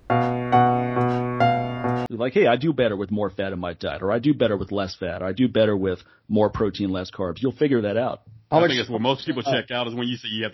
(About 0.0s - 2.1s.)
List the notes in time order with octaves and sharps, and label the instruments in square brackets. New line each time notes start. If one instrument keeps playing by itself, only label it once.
[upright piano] B2 F5
B2 F#5
B2
B2 F5
B2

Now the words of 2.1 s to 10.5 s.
Like, hey, I do better with more fat in my diet or I do better with less fat or I do better with more protein, less carbs. You'll figure that out. I think that's where most people uh, check out is when you say you have